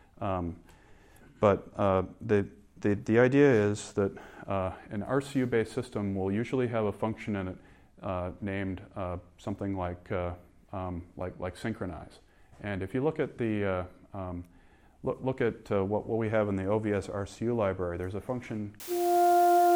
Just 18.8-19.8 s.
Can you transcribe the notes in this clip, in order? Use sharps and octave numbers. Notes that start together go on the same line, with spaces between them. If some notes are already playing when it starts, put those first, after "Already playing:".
F4